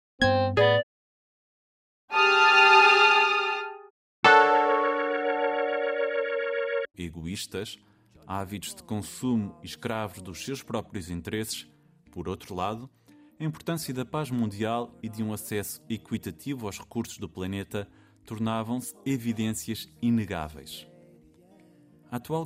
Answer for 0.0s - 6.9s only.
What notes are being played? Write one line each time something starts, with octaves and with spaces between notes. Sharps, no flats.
G2 B3 C4 G#6
A2 B3 G#4 D5
G4 G#4 A5 D#6 F6
D4 F#4 A4 A#4 C#5